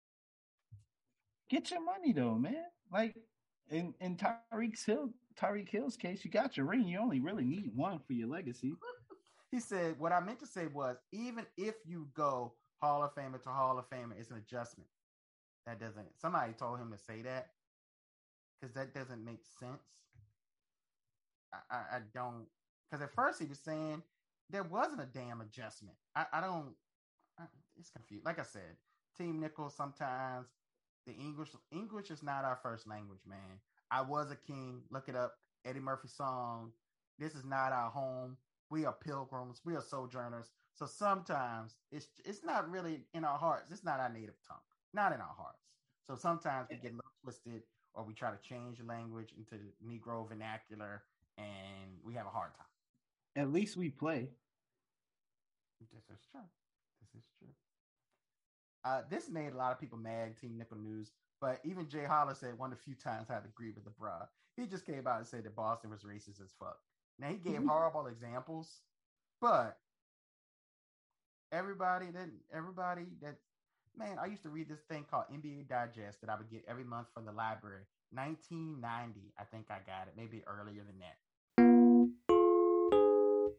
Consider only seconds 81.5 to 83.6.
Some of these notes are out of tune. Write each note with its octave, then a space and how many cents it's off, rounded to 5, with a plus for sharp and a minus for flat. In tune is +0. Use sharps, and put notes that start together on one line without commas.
B3 -45 F4 +0
F4 +0 A4 -40 C6 +45
D4 +30 G#4 +0 C5 -40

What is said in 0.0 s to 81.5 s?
Get your money though, man. Like in in Tyreek Hill, Tyreek Hill's case, you got your ring. You only really need one for your legacy. he said, "What I meant to say was, even if you go Hall of Famer to Hall of Famer, it's an adjustment. That doesn't. Somebody told him to say that because that doesn't make sense. I, I, I don't. Because at first he was saying there wasn't a damn adjustment. I, I don't. I, it's confused. Like I said, Team Nickel sometimes the English English is not our first language, man. I was a king. Look it up. Eddie Murphy song. This is not our home. We are pilgrims. We are sojourners. So sometimes it's it's not really in our hearts. It's not our native tongue. Not in our hearts. So sometimes we get a little twisted, or we try to change the language into Negro vernacular, and we have a hard time. At least we play. This is true. This is true. Uh, this made a lot of people mad, Team Nickel News. But even Jay Holler said one of the few times I had to agree with the bra. He just came out and said that Boston was racist as fuck. Now he gave horrible examples, but everybody that everybody that man, I used to read this thing called NBA Digest that I would get every month from the library. 1990, I think I got it, maybe earlier than that.